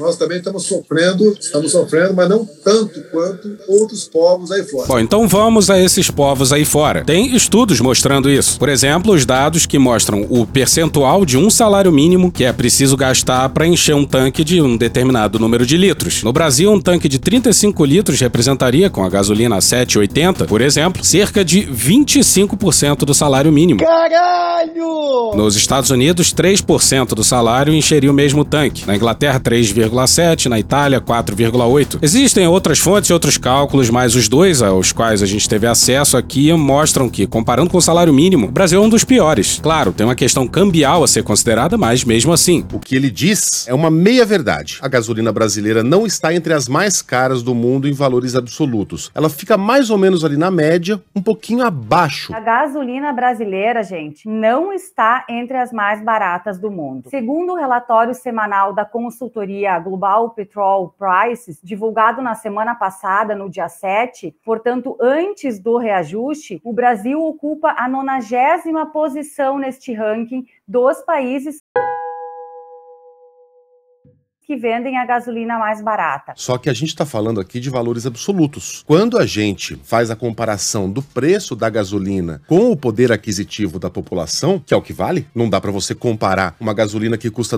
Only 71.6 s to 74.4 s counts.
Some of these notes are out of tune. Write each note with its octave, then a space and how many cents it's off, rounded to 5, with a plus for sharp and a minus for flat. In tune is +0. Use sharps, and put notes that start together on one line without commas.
B4 +0 G#5 -15